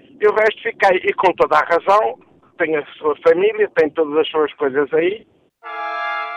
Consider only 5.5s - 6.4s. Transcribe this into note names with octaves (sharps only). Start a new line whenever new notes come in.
E4 A4 E5 F5 G#5 D6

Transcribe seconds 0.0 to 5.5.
e o resto fiquei, e com toda a razão, tem a sua família, tem todas as suas coisas aí,